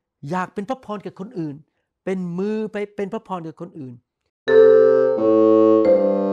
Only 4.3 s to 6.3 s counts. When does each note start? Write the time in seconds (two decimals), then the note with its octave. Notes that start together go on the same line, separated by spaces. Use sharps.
4.48 C3 A4
5.17 A2
5.85 G2 C5